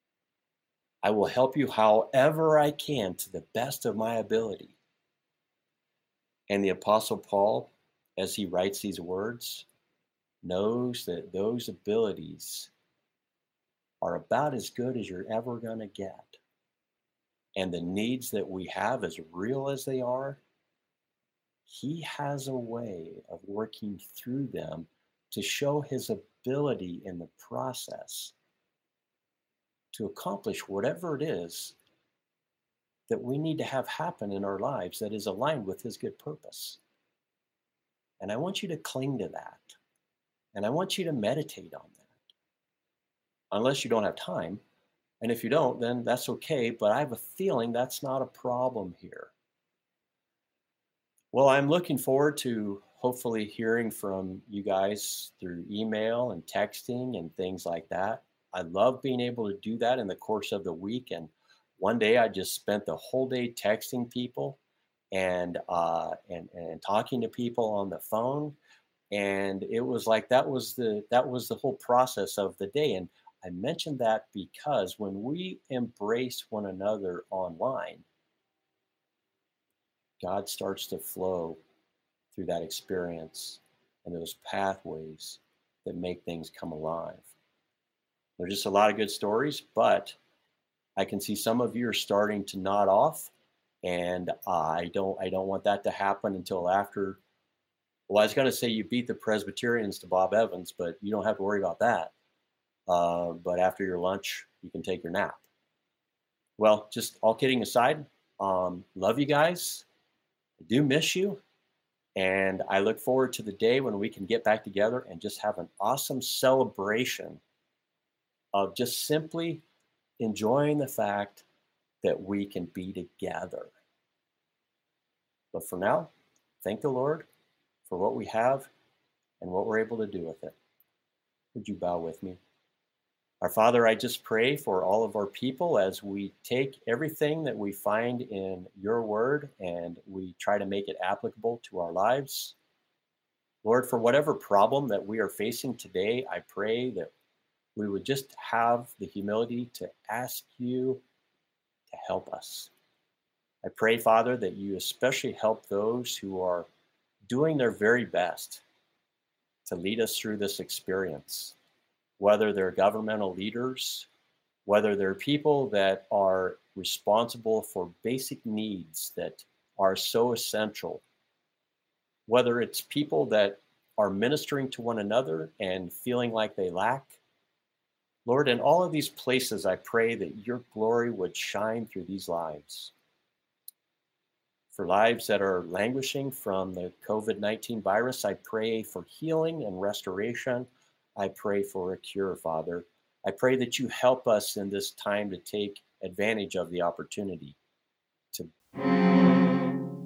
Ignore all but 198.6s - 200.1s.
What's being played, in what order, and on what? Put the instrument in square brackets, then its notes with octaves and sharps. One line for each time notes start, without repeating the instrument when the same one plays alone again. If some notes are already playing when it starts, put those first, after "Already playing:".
[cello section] C#3 F3 F#3 C4